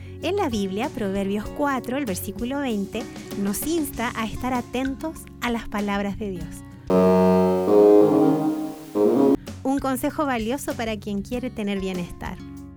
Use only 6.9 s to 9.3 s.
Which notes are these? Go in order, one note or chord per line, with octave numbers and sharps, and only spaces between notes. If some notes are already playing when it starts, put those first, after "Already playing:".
Already playing: F#2
G#2
D#3
C#3
D#3
G#2
A#2
C#3